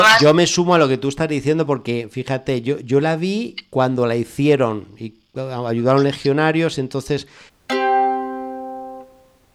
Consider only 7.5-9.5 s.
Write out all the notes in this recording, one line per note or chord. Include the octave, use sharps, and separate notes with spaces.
C4 G4